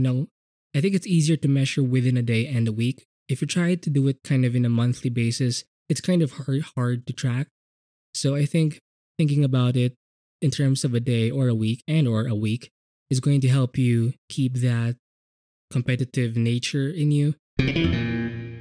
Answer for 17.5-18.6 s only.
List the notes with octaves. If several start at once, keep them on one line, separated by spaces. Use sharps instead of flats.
C3
C#3
E3
F2
A#2